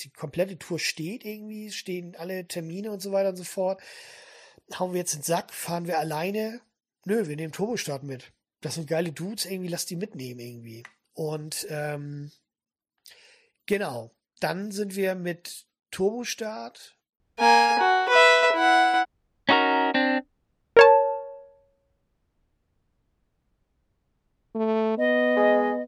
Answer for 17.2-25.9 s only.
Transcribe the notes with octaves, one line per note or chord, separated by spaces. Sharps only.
A#3 G#5
F#4
B4 E5
E4 F#5
C#4 D#4 F#4 G#4 A#4
C4 D4
A#4 C#5 A5
A3
B3 D#5
G#3